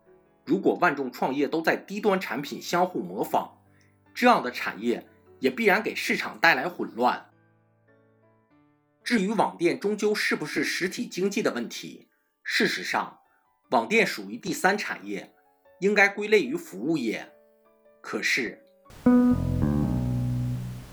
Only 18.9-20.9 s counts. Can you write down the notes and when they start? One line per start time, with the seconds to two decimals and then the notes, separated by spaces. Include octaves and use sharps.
19.06 B3
19.31 F1
19.62 D2
19.83 B1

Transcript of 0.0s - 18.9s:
如果万众创业都在低端产品相互模仿，这样的产业也必然给市场带来混乱。至于网店终究是不是实体经济的问题，事实上，网店属于第三产业，应该归类于服务业。可是，